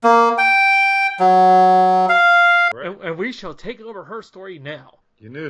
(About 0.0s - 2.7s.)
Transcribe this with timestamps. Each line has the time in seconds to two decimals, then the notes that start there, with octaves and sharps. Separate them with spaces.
0.04 A#3
0.38 G5
1.20 F#3
2.09 F5